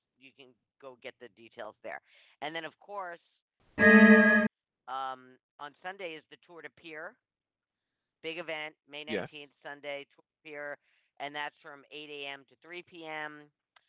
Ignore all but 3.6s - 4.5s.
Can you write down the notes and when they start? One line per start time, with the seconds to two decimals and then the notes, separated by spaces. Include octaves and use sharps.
3.80 G#3 A3 D#5 G#6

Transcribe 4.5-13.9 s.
um, on Sunday is the Tour de Pier, big event, May 19th, Yes. Sunday, Tour de Pier, and that's from 8 a.m. to 3 p.m.